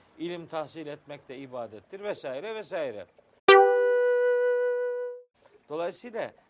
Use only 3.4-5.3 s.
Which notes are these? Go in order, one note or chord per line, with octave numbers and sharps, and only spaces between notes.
G4 B4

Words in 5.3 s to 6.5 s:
Dolayısıyla